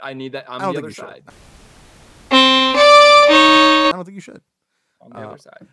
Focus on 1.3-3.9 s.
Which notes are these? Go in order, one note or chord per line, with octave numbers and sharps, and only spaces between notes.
C4
D5 D6
D#4 C#5